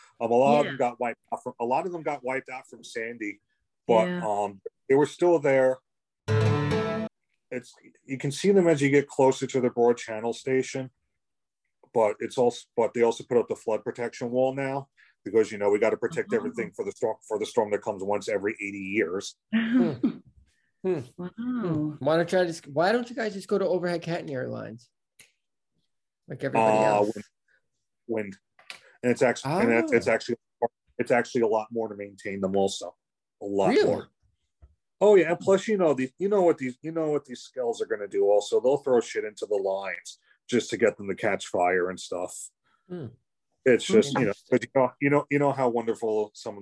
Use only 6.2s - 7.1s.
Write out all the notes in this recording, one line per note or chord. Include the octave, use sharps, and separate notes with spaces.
A2 D3
E3
D3 F#3
E3 A3